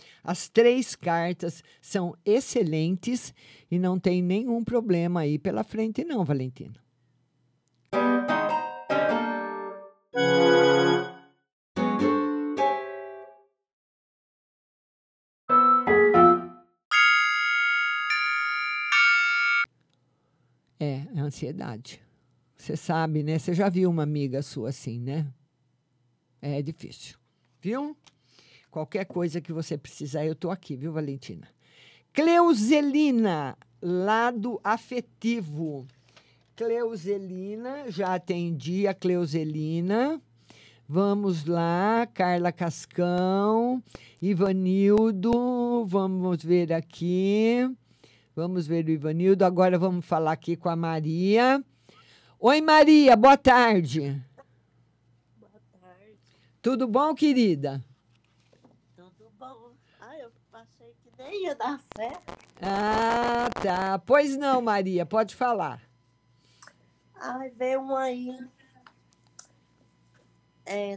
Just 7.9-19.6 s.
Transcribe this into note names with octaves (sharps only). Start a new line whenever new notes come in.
G3 G#3 B3 D#5
D#3 G#3 D#4 E4 D#5 F#5
C5 A#5
D3 G3 C#4 C5 D#5 G#5
G3 A#3 A4
C#3 F3 C#4 B4 F#5 G#6
F#3 G#3 B3 C#4 F#4
D4 F#4 G4 A4 C5
G4 C5 C#5 E5 G#5
B3 C5 E6
F#3 A3 A#3 G#4 B6
E2 F3 F4 G5 E6
D#6 F6 G#6 C7 C#7 F7
A6 D7
D6 F6 G6 A6 C#7 F7